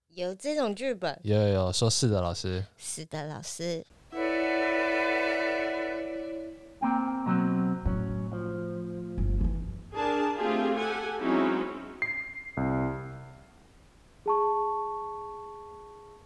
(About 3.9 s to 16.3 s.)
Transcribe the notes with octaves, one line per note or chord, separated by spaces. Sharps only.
E4 A4 B4 C#5 D5 E5 F#5
A#3 C4 G5
B2 F#3 C4
A2 F#3 C#4
F3
G1 A3
E3 C4
D4 G#4 A#4 A5
A3 C4 F4 G4 G#4
G4 A4 F#5 G#5
F#3 G#3 C4 C#4 D#4 E4
C7
C2
G#4 A5 C#6